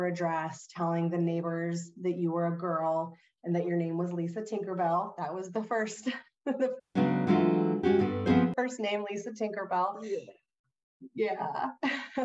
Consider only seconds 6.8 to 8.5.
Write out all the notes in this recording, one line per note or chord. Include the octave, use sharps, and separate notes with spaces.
C#3 F#3 G#3 B3 C#4 D4
D3 E3 F#3 G#3 A3 F4
G#3 C#4 F#4 G4
G2 D3 B3 D4
F3 B3 C4 G#4 C5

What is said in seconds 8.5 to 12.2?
first name lisa tinkerbell. Yeah